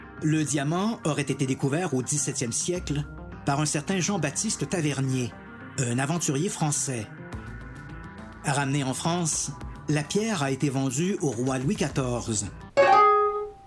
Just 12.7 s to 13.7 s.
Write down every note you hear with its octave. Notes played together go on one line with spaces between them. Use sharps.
C#5
F#4
G5
G#4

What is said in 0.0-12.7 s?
le diamant aurait été découvert au 17e siècle par un certain Jean-Baptiste Tavernier, un aventurier français. Ramené en France, la pierre a été vendue au roi Louis XIV,